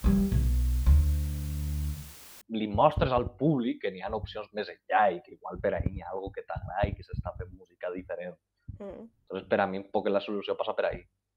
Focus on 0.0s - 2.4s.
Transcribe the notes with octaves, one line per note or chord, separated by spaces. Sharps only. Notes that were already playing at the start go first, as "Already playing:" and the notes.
E3 G3
B1
D2